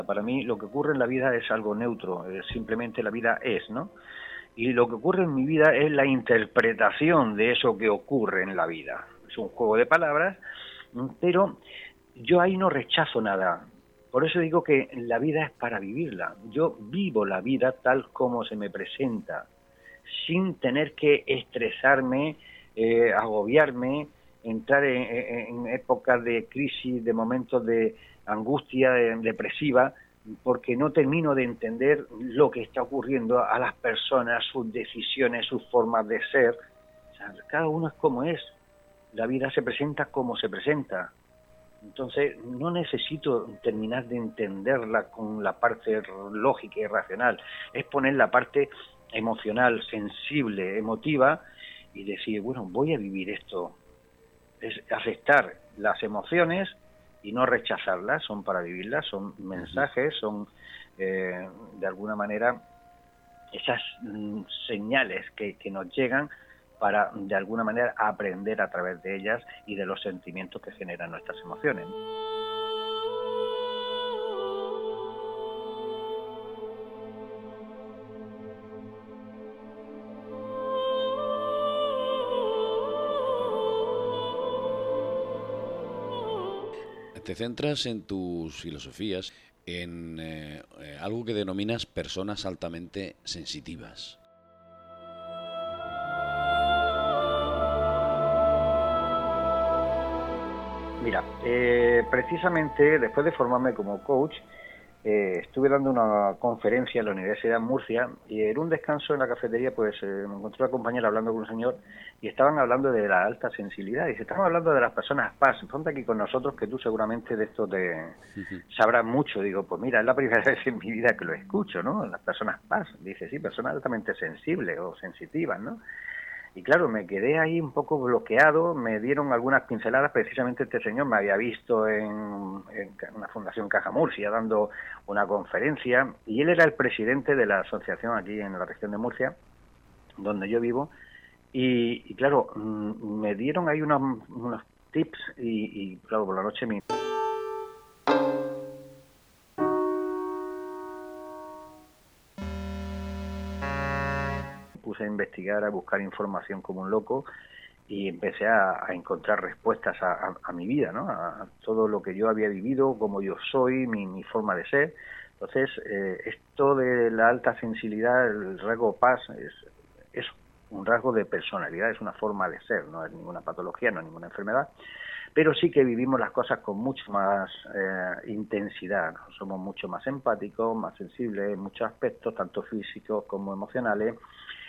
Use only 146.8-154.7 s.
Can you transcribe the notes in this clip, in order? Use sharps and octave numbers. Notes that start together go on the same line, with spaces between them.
G4 A4
C#3 D4 C5
D#4 F#4
D#2 G3
C#3